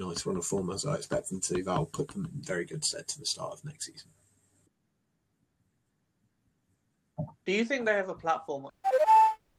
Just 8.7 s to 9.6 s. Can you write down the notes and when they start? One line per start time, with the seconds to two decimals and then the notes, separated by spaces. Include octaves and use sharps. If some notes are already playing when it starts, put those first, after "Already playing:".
8.85 G5
8.92 C5
8.99 D#5
9.06 A5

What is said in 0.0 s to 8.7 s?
nice run of form as I expect them to, that'll put them in very good stead to the start of next season. Do you think they have a platform?